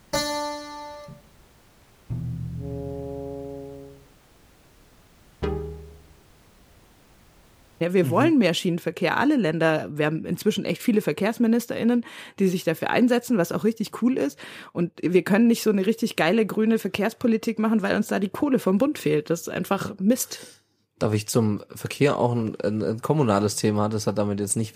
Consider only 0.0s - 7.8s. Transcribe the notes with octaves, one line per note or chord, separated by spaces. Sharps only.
D4
D#1 B2 E3
C#3
D2 D#3 G3 G#4